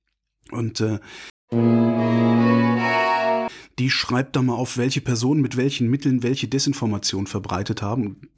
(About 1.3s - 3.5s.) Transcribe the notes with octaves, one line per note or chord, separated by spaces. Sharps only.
A#2 B3 E4 G#4
A#2 A#3 C#4 E4 G#4 D#5
C#4 F#4 B4
F#4 A#4 E5 G#5
A#3